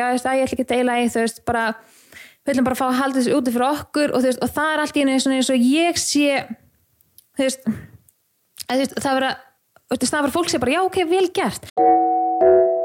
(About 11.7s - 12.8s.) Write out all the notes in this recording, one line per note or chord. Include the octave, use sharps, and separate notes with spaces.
E4 A#4 C#5 F#5
F#4 B4 E5